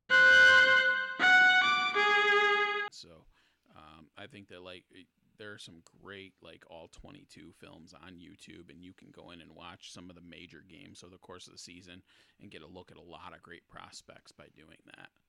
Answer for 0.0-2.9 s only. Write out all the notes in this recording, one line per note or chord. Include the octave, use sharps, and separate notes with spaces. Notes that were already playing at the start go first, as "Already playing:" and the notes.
C5 F#6
F#5
D6
G#4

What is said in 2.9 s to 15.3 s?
So um, I think that like there are some great like all 22 films on YouTube, and you can go in and watch some of the major games over the course of the season and get a look at a lot of great prospects by doing that.